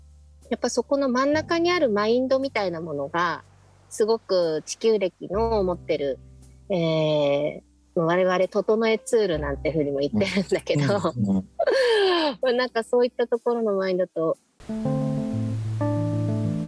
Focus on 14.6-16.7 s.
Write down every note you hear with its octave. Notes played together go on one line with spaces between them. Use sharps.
A3
D3 C4 C5
A3
A3
A2
A2
A2
A2 D4 D5
E3
A2
A3
E3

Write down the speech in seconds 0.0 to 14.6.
やっぱそこの真ん中にあるマインドみたいなものが、すごく地球歴の持ってる、えー、我々整えツールなんてふうにも言ってるんだけど、うん、 なんかそういったところのマインドと